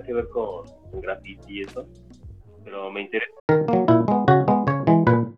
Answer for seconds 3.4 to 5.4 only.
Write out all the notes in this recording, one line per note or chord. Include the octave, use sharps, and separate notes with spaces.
D#3 A#4
F#3 A#3
A#2 E4
G#3 B3
C#3 F#4
G#3 B3
C#3 C#5
E3 G#3
A#2 B4